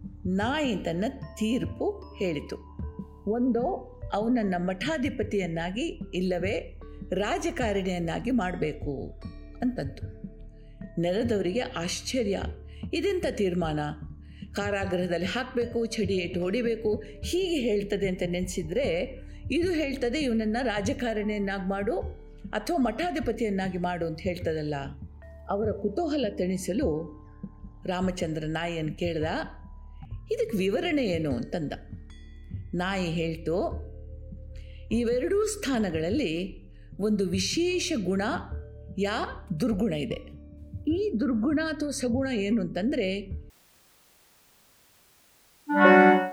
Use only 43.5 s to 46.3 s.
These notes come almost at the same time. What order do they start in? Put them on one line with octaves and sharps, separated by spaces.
D4 G3 F#4 F#3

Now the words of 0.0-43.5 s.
ನಾಯಿ ತನ್ನ ತೀರ್ಪು ಹೇಳಿತು. ಒಂದೋ ಅವನನ್ನು ಮಠಾಧಿಪತಿಯನ್ನಾಗಿ ಇಲ್ಲವೇ ರಾಜಕಾರಣಿಯನ್ನಾಗಿ ಮಾಡಬೇಕು ಅಂತಂತು. ನೆಲದವರಿಗೆ ಆಶ್ಚರ್ಯ. ಇದೆಂಥ ತೀರ್ಮಾನ? ಕಾರಾಗೃಹದಲ್ಲಿ ಹಾಕಬೇಕು ಚಡಿ ಏಟು ಹೊಡಿಬೇಕು, ಹೀಗೆ ಹೇಳ್ತದೆ ಅಂತ ನೆನೆಸಿದರೆ ಇದು ಹೇಳ್ತದೆ ಇವನನ್ನು ರಾಜಕಾರಣಿಯನ್ನಾಗಿ ಮಾಡು ಅಥವಾ ಮಠಾಧಿಪತಿಯನ್ನಾಗಿ ಮಾಡು ಅಂತ ಹೇಳ್ತದಲ್ಲ, ಅವರ ಕುತೂಹಲ ತಣಿಸಲು ರಾಮಚಂದ್ರ ನಾಯಿಯನ್ನು ಕೇಳ್ದ, ಇದಕ್ಕೆ ವಿವರಣೆ ಏನು ಅಂತಂದ. ನಾಯಿ ಹೇಳ್ತು, ಇವೆರಡೂ ಸ್ಥಾನಗಳಲ್ಲಿ ಒಂದು ವಿಶೇಷ ಗುಣ, ಯಾ ದುರ್ಗುಣ ಇದೆ. ಈ ದುರ್ಗುಣ ಅಥವಾ ಸಗುಣ ಏನು ಅಂತಂದರೆ,